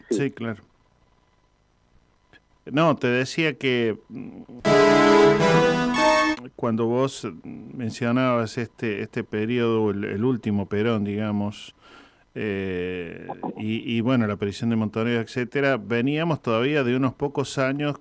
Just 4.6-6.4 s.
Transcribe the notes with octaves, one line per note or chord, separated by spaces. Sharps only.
D3 G#3 E4
E3 G3 B4
B3
D#4 A5 C#6